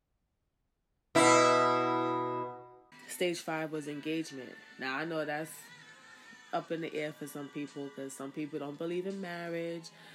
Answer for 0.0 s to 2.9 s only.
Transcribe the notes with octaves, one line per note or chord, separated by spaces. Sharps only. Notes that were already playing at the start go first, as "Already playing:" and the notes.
B2 E4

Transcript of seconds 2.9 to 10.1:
stage 5 was engagement. Now I know that's up in the air for some people cuz some people don't believe in marriage.